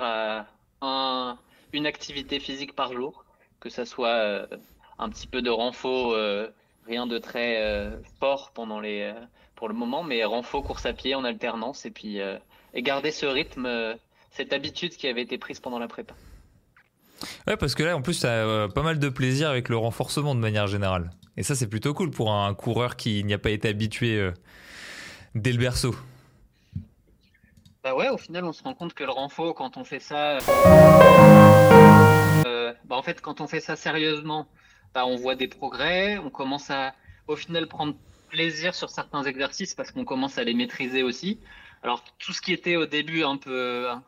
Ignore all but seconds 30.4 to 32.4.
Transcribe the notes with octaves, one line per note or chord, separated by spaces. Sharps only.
C#5
F#2 D#3 D#5
C#5
C5
G#2 D#3
G#2 D#3 A#4
D#3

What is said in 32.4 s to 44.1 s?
euh, bah en fait, quand on fait ça sérieusement, bah on voit des progrès, on commence à, au final, prendre plaisir sur certains exercices parce qu'on commence à les maîtriser aussi. Alors, tout ce qui était au début un peu,